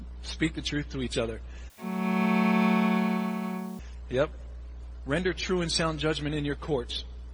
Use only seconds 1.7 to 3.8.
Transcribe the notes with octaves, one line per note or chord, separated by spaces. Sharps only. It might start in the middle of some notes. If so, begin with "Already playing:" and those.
F#3 A3